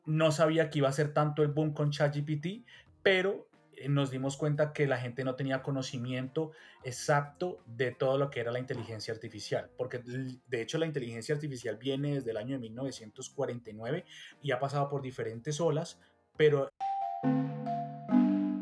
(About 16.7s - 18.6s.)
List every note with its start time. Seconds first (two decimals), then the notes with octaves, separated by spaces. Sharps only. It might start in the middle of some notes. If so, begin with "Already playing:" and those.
16.81 G5
17.01 F5
17.23 D3 A3 C4
17.66 F5
18.09 G3 B3 D4